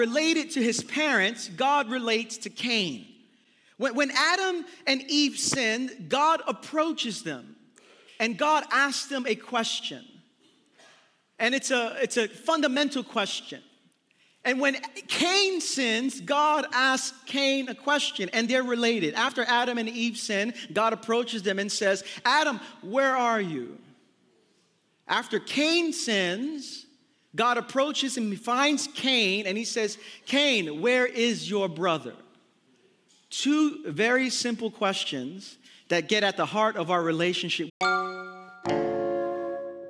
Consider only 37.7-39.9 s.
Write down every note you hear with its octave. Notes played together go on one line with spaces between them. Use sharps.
F#3 F#5 D6 F6
A1 D3 F4 C#5